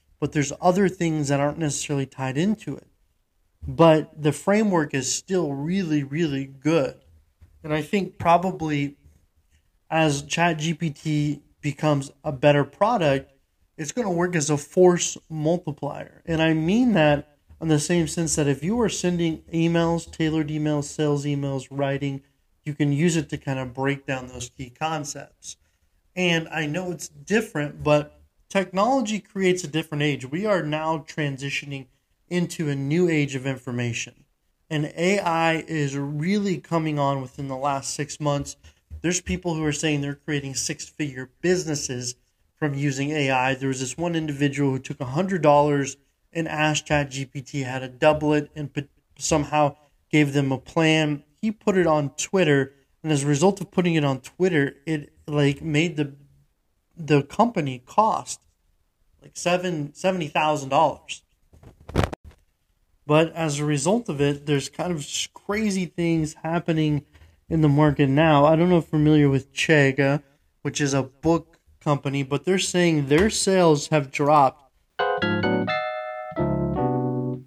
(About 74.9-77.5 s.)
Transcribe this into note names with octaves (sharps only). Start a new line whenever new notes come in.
G#4 B4 C5 F5 F#5 F#6
G#2 F3 F6 G#6 B6
A2 F#3 B3 D4 F#6 C#7
D#5 F#5 E6 A6 C7
C#2 F3 D#4 E5
C3 B3 D4 F#4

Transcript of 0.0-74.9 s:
but there's other things that aren't necessarily tied into it. But the framework is still really, really good. And I think probably as ChatGPT becomes a better product, it's going to work as a force multiplier. And I mean that in the same sense that if you are sending emails, tailored emails, sales emails, writing, you can use it to kind of break down those key concepts. And I know it's different, but technology creates a different age. We are now transitioning into a new age of information. And AI is really coming on within the last six months. There's people who are saying they're creating six figure businesses from using AI. There was this one individual who took $100 and asked ChatGPT how to double it and somehow gave them a plan. He put it on Twitter, and as a result of putting it on Twitter, it like made the the company cost like seven seventy thousand dollars. But as a result of it, there's kind of crazy things happening in the market now. I don't know if you're familiar with Chegg, which is a book company, but they're saying their sales have dropped